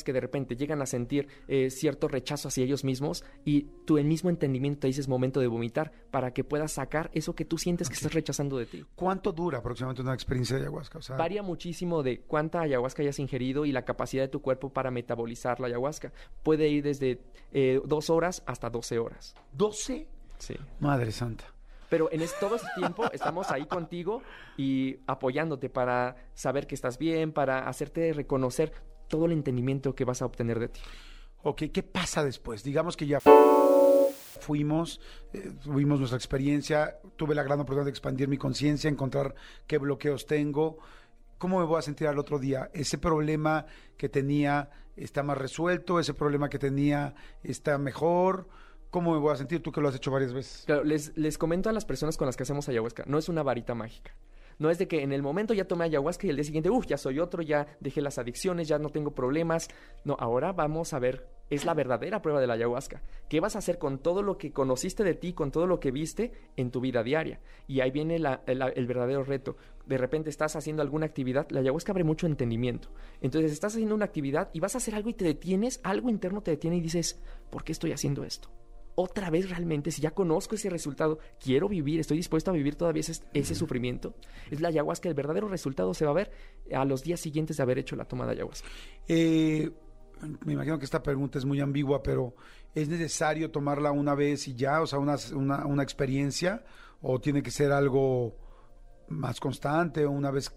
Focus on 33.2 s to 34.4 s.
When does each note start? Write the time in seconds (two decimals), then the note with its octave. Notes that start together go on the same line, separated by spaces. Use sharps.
33.26 C#4 D4 F#4 A4 B4 C#5